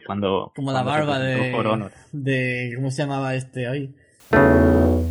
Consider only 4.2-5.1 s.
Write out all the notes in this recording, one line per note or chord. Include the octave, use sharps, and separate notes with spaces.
B1 E2 C#3 A3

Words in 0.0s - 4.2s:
Cuando, Como la cuando barba de, For Honor. de... ¿Cómo se llamaba este hoy?